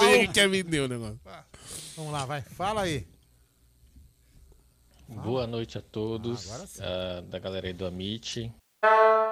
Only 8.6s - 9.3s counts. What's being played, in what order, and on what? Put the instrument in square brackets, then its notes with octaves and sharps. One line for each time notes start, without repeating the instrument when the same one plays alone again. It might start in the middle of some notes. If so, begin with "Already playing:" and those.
[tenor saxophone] A3